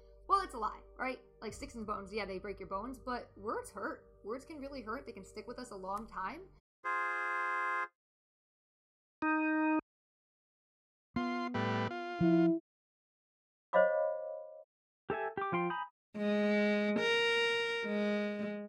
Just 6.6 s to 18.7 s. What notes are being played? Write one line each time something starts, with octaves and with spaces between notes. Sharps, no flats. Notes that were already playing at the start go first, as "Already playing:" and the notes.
F4 G#4 C5
D#4
B3 F4 C6
A2 G3 B4
F4
F3 E4
C5 C#5 D#5 F5 B5 D6
G4 A4 E5 G#5
G4 D6
F3 F4 G5 C6
G#5 A#5 B5 D#6 G6
G#3
A#4
G#3